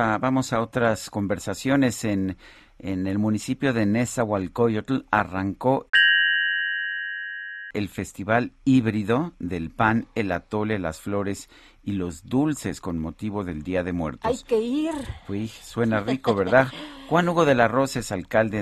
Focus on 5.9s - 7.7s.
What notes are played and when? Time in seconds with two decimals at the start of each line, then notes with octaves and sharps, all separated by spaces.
5.93 G6 G#6 A#6 F7 F#7